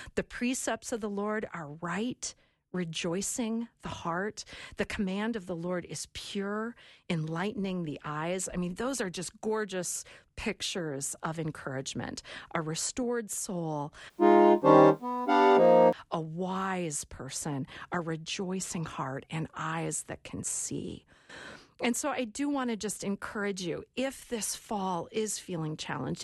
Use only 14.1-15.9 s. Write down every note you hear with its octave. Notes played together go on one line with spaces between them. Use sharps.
G#3 D#4 F4
D#3 G3 C#4 D4 G4 C5
B3
B3 D4 G4 F5 F#5
F3 A#3 D#4